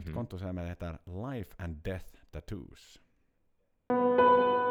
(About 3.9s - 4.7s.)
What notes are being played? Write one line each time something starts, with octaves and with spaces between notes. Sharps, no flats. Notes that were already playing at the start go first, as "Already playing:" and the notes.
Already playing: B3
B4